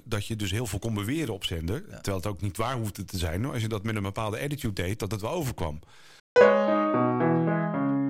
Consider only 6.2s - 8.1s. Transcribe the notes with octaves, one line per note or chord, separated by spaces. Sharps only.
B4
G#3 C#5
D#4
B2
E3
G#3
C#3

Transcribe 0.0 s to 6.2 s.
dat je dus heel veel kon beweren op zender. Terwijl het ook niet waar hoefde te zijn. Als je dat met een bepaalde attitude deed, dat het wel overkwam.